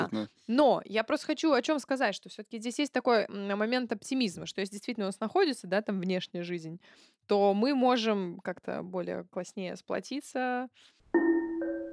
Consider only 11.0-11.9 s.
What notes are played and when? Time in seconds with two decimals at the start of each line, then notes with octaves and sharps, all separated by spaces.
11.14 E4
11.62 C#5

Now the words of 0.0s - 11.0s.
абсолютно. но я просто хочу о чем сказать, что все-таки здесь есть такой момент оптимизма, что если действительно у нас находится, да, там внешняя жизнь, то мы можем как-то более класснее сплотиться,